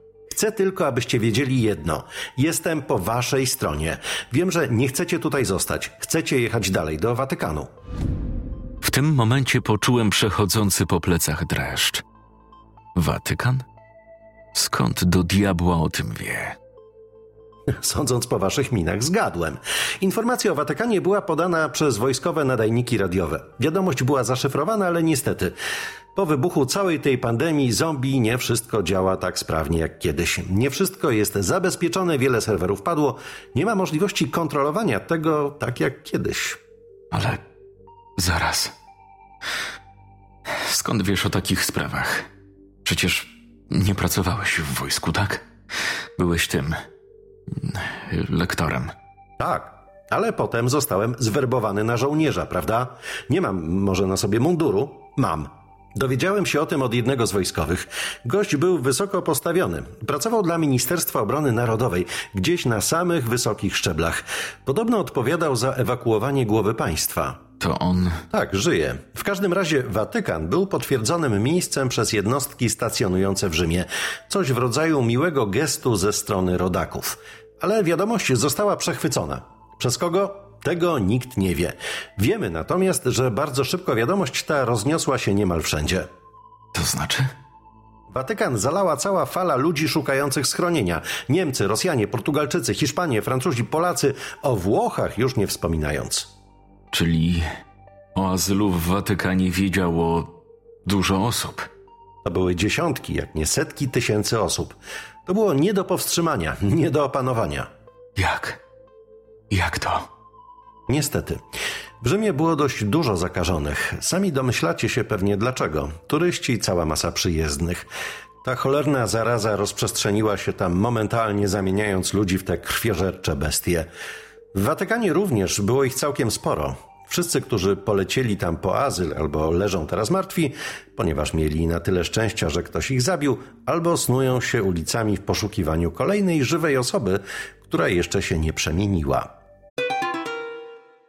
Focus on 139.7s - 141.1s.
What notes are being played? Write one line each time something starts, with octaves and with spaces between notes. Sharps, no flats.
B4
G5
F4
E4
A#4